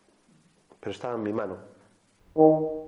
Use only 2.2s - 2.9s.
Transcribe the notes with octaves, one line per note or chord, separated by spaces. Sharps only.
D#3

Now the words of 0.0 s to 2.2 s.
Pero estaba en mi mano,